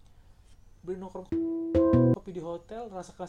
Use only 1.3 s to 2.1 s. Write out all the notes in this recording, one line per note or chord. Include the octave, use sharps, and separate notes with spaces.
E4
E4 C5
B2 B3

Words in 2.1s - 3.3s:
kopi di hotel rasakan